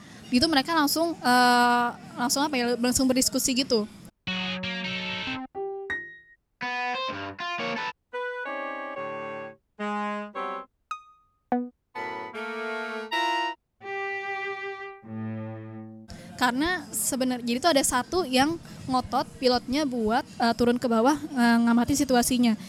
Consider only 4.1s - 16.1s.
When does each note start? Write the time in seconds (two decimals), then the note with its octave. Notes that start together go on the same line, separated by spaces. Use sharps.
4.28 F#3 F#4 G#4
4.64 A#3
4.84 D#4 A4
5.27 C4
5.55 G4
5.90 A#6
6.62 B3
6.95 C5
7.09 C#2 G2
7.40 F4
7.59 A#3 C#5
7.77 A4 B4
8.13 B4
8.46 C4 C#4 D#4 G4 C#5 D5
8.96 A2 D3 G4 C#5
9.80 G#3
10.36 F#3 G3 B3 C4 B4 C#5
10.91 D#6
11.52 B3
11.94 F#2 A2 B3 A5 B5
12.34 A3 A#3
13.12 E4 F4 B4 A#5
13.83 G4
15.05 A2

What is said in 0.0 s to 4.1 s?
Itu mereka langsung eh, langsung apa ya langsung berdiskusi gitu.